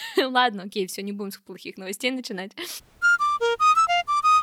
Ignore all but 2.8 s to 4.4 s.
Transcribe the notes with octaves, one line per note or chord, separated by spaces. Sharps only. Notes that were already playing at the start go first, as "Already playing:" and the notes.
F6
D6
A#4
D#6
E6
F5
D6
D#6